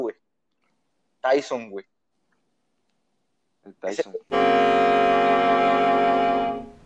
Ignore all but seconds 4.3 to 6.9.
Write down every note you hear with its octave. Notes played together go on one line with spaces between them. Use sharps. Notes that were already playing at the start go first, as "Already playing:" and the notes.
C#3 F#3 A#3 C4 G#4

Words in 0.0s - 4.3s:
güey? Tyson, güey. El Tyson.